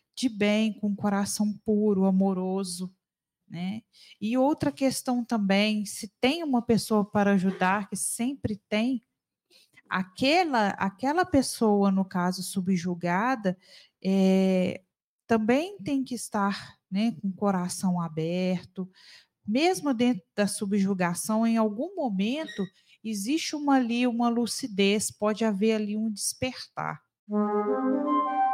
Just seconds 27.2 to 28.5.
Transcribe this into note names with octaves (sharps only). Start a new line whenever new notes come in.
G#3
G#4
C4
D4
C6
G5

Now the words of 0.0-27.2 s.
de bem, com um coração puro, amoroso, né? E outra questão também, se tem uma pessoa para ajudar, que sempre tem, aquela, aquela pessoa, no caso subjugada, é, também tem que estar né, com o coração aberto, mesmo dentro da subjugação, em algum momento existe uma ali uma lucidez, pode haver ali um despertar,